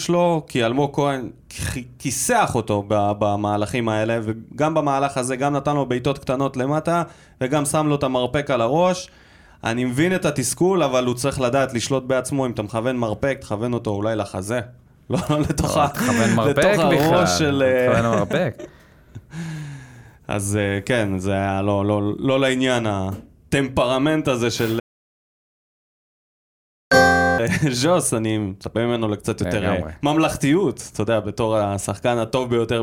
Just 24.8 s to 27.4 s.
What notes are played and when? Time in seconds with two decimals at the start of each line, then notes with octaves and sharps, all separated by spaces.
26.92 F2 G4 C5 G6